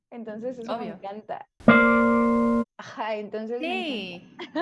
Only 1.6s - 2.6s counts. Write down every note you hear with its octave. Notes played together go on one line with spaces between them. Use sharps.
A#3 C5 D5